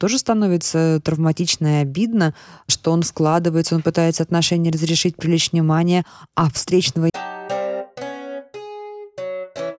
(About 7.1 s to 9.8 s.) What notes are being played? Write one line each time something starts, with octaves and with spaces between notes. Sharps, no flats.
F#3 D#4 G4 A5
G3 C4 A#4 F5
B3 C#4
G#4
F#3
E3 G3 C#4 E4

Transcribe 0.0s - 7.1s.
тоже становится травматично и обидно, что он складывается, он пытается отношения разрешить, привлечь внимание, а встречного